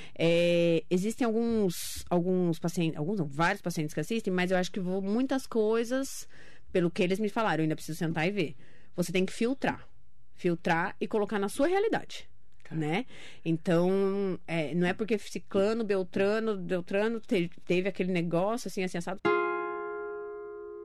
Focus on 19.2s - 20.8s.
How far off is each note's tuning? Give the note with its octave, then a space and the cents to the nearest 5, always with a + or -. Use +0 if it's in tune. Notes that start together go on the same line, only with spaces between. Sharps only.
F4 +0 G#4 +0